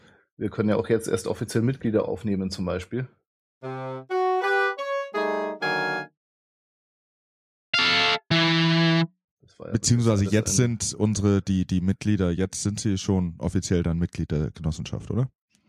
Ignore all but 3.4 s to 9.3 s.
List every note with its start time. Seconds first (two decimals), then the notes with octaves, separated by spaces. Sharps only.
3.63 C3
4.11 F#4
4.42 G4 B4
4.78 C#5
5.13 G3 A3 D#4 G#4
5.61 D3 D#3 F#3 A#3 F5 G#5
7.74 A4 F5
8.31 E3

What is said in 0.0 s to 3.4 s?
Wir können ja auch jetzt erst offiziell Mitglieder aufnehmen, zum Beispiel.